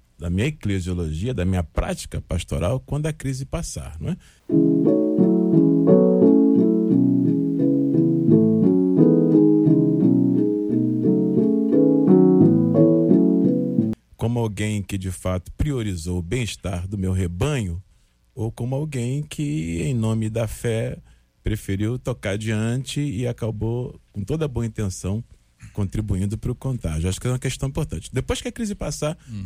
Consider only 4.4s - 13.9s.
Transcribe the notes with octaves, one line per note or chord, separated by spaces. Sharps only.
C#3 E3 G#3 C#4 E4
A3 D#4 F#4 A4 C#5
F#3 A3 E4
E3 G#3 C#4
F#3 B3 F#4 A4 C#5
A3 C#4 E4
F#3 A3 E4
B2 F#3 C#4 E4
E3 G#3 C#4
C#3 G#3 C#4 E4 B4
C#3 E3 B3 E4
A2 E3 A3
F#3 C#4 F#4
E3 G#3 B3 D#4 A4
D#3 G#3 D#4 G#4
C#3 E3 G#3 D#4
B2 F#3 C#4 E4
G#3 D#4 G#4
B2 A3 D#4
C#3 F#3 A3 D#4 A4
A3 C#4 G#4
D#3 A3 C#4 G#4 B4
D#3 F#3 C#4 F#4
A2 E3 B3 E4 B4
E3 B3 E4 A4 C#5
F#3 A3 C#4 E4
C#3 F#3 B3 E4 B4
A2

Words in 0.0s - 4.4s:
da minha eclesiologia, da minha prática pastoral quando a crise passar, não é?